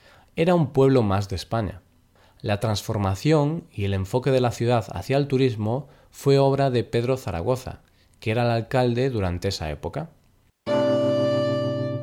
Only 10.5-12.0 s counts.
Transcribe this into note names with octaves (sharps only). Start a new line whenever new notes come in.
A2 C3 D4 D5